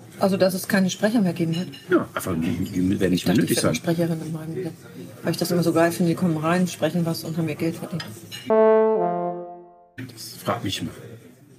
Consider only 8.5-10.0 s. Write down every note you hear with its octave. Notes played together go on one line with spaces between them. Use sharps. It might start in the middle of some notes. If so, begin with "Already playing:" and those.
Already playing: A3
F3